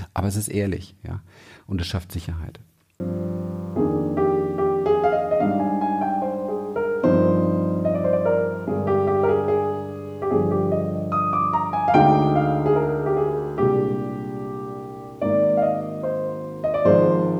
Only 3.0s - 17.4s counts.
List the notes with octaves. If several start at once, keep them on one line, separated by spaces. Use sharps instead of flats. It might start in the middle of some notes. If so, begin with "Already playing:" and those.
Already playing: G2 F3 C4
F2 D#3 A#3 D4 G#4
G4
G4
G#4
F5
D#5
D#5
G#2 G3 D4 F5
G#5
G#5
G5
C5
G#4
A#4
G2 F3 C4 D#4 C5
D#5
D5
C5
D5
A#4
G2 D3 G#3 G#4
G4
G4
A#4
G#4
G#4
G4
G2 D3 F3 G#4
G4
D#5
D#6
D6
A#5
G#5
F5
D2 D3 G#3 D#4 G5
F5
G#4
A#4
G4
G#4
C2 A#2 G#3 D4 G4
G#1 G#2 D#3 A#3 D5
F5
D#5
C5
D#5
D5
G#1 G#2 F3 G#3 C5